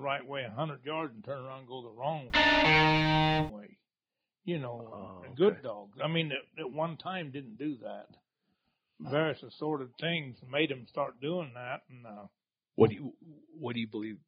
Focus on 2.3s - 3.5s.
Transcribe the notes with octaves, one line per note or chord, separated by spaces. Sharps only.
D4 D#4
D#3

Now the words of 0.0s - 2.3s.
right way a hundred yards and turn around and go the wrong